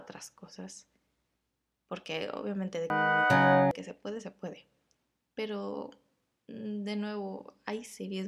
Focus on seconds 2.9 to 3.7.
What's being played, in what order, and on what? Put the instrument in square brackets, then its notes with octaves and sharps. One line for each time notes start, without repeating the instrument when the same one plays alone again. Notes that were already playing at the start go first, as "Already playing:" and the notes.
Already playing: [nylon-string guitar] D#3 G#3 [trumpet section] D#4 B4 F#5
[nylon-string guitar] C#3 F#3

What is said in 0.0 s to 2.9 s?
otras cosas. Porque obviamente de